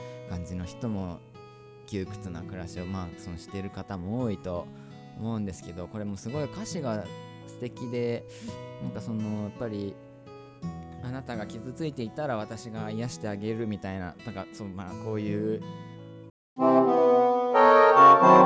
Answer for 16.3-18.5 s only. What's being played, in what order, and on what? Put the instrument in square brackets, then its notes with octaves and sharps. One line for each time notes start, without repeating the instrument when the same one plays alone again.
[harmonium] C3 E3 C4
B3
A4 A#4 C#5 D#5 G5
C#3 F#4 A#4 A5
D#3 F#3 C4 E4 C5 A5